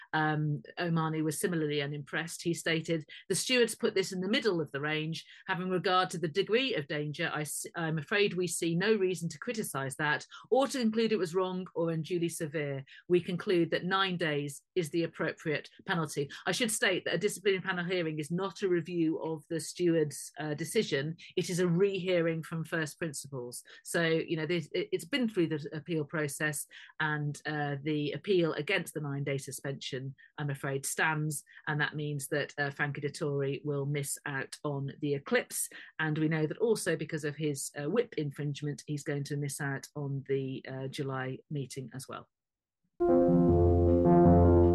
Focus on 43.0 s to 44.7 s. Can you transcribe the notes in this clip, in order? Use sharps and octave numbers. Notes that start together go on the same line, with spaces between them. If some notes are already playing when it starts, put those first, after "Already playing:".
Already playing: F4
C4
F3
F2
F4
C4
F3
F2
F4